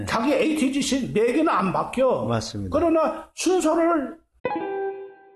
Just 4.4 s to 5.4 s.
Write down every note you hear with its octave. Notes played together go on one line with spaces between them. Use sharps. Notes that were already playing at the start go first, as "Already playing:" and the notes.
B4
G#5
E4
G4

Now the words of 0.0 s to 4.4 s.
자기 ATGC 네 개는 안 바뀌어. 맞습니다. 그러나 순서를